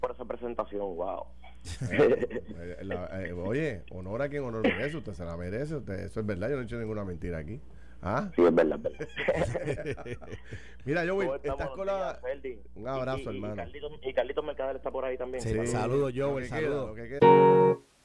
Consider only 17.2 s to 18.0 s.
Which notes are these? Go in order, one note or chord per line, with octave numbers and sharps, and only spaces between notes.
D#2 C#3 F#3 A#4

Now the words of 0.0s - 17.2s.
por esa presentación, wow. Eh, eh, oye, honor a quien honor merece, usted se la merece, usted, eso es verdad, yo no he hecho ninguna mentira aquí. ¿Ah? Sí, es verdad, es verdad. Mira, Joey, estás con la... Un abrazo, hermano. Y Carlitos, Mercader está por ahí también. Sí, saludos, Joel, saludos.